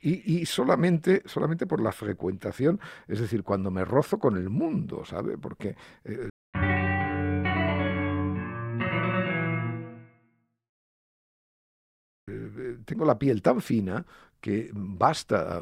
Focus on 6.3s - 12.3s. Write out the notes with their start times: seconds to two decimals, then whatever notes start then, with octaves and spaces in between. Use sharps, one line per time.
6.55 F#2 D3
6.63 G4
6.70 F#4
6.77 G4
7.00 F#2 D3
7.45 F#2 D3 F#4
7.56 E4
7.68 D4
7.79 C#4
7.90 F#2 D3
8.36 A#2
8.80 A#2 F#3
8.92 E3
9.03 F#3
9.14 F#3
9.26 A#2 E3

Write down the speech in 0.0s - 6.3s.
y, solamente, solamente por la frecuentación, es decir, cuando me rozo con el mundo, ¿sabe? Porque